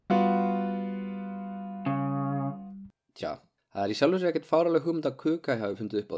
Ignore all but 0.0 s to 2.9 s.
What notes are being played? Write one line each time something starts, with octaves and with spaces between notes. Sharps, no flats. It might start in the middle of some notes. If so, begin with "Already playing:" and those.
G3 B3 F4 F#4
C#3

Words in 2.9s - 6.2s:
tja það er í sjálf og sér ekkert fáraleg hugmynd að kuka hafi fundið upp á